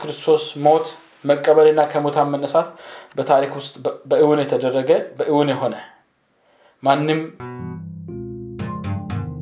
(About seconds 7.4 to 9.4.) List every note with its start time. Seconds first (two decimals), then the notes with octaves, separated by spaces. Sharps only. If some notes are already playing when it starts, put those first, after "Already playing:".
Already playing: B2
7.59 G2 E3 G3
8.08 C#2 B2 G#3 C4 F4
8.59 F2 A#2 C#3 F3 G#3
8.84 G2
9.09 E2 G#2 C3 D#3